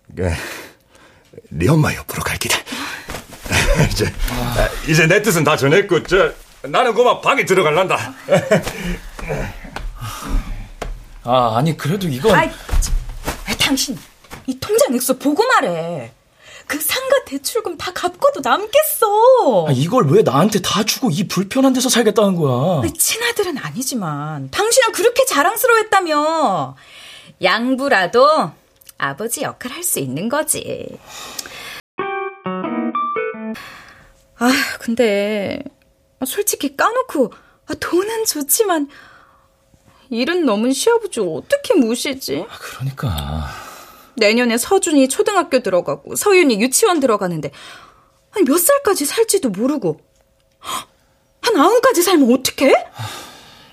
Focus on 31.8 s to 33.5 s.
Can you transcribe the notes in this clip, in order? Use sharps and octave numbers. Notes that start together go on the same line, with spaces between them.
F#4 G4 G5
F#3
A#3 B3 D#4 E4
D6
A4 B4
A3